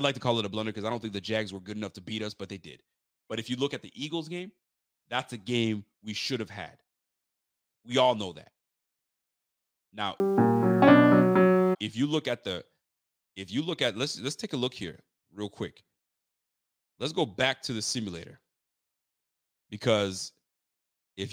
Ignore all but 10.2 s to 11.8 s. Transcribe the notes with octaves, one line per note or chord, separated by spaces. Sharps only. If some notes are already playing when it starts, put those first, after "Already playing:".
Already playing: G3
A#2
F#3
C#4
B2 D4
F#3
F#3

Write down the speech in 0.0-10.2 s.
like to call it a blunder because I don't think the Jags were good enough to beat us, but they did. But if you look at the Eagles game, that's a game we should have had. We all know that. Now,